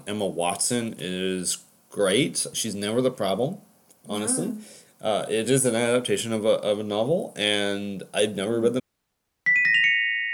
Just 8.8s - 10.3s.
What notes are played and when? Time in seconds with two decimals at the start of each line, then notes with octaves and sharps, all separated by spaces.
9.46 B6
9.56 D#7
9.65 A#6
9.74 F7
9.84 C#7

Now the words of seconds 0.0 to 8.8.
Emma Watson is great. She's never the problem, honestly. Uh, it is an adaptation of a, of a novel, and I've never read the